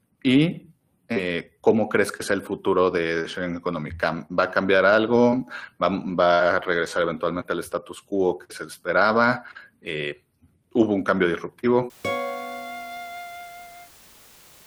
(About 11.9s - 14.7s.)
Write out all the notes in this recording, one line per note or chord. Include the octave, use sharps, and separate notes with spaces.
B3 C#5 F5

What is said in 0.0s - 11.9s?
Y ¿cómo crees que es el futuro de sharing economy? ¿Va a cambiar algo? ¿Va, a regresar eventualmente al status quo que se esperaba? Hubo un cambio disruptivo.